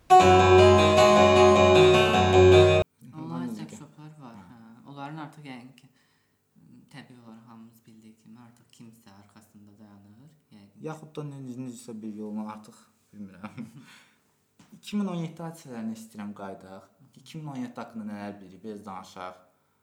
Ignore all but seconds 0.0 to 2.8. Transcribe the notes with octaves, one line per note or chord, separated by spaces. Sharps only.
F#4
F#2 E4
F#2
G#3
D#3
G#3 F#4
F#2
G#3
F#2
D#3
A3
F#2
F#2
D#3